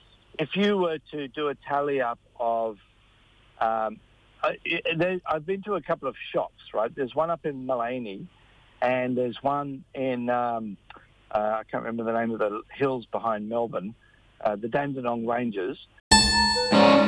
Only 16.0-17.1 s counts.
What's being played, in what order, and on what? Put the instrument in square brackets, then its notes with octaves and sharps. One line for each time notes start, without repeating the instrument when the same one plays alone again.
[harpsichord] A5
[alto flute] A#5
B4
[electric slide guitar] G#2 C#4 [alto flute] D5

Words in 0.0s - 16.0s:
if you were to do a tally up of, um, I, there, I've been to a couple of shops, right? There's one up in Maleny, and there's one in um, uh, I can't remember the name of the hills behind Melbourne, uh, the Dandenong Ranges.